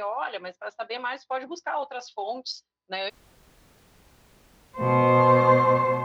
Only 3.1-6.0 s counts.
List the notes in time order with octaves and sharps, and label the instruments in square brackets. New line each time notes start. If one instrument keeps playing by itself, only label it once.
[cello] B2 C5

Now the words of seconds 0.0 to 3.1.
olha, mas para saber mais, pode buscar outras fontes, né?